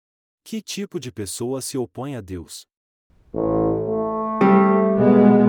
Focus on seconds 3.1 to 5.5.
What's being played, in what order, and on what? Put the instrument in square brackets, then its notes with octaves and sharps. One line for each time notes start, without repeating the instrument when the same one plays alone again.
[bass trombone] A1
A3
[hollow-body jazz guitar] G3 C4 G4
[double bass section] B2 G#3 B3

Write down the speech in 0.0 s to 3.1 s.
Que tipo de pessoa se opõe a Deus?